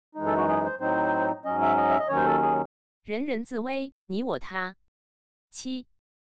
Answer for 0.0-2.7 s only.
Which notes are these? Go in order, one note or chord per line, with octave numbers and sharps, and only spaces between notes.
F#2 E3 G#3 D#4
A4
F#4
G#4
C5
A2 F#3 C4 D#4 C5
G#2 F#3 C#4 D#5
E5
D#5
E5
D#5
D#2 D#3 F#3 C#4 C#5
C5
A4
G#4